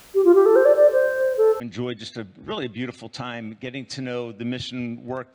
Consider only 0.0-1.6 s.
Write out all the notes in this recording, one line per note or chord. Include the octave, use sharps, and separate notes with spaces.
G4
F4
G4
A4
C5
D5
D5
C5
A4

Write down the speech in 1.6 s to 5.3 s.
enjoy just a really beautiful time getting to know the mission work